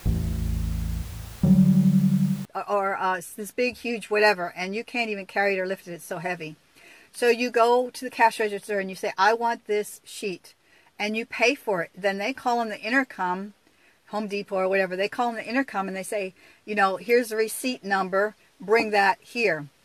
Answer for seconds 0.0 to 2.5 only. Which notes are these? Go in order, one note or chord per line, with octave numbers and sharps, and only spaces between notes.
A1 E2
D3 F#3 G3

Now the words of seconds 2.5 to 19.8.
or uh, this big, huge whatever, and you can't even carry it or lift it, it's so heavy. So you go to the cash register and you say, I want this sheet. And you pay for it. Then they call on the intercom, Home Depot or whatever, they call on the intercom and they say, you know, here's the receipt number, bring that here.